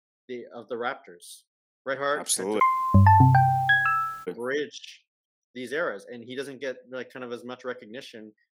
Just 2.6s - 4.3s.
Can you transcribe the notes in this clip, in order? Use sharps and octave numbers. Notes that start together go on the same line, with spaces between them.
C6
G2
A5
C3
G5
G#6
E6